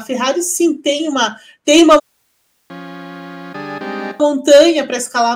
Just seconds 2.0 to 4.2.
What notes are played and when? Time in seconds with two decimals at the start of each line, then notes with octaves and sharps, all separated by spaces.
2.70 F3 C#4
3.54 D3 G3 D4 G#4 D#6
3.81 G3 G#3 C4 D4 D#4 G4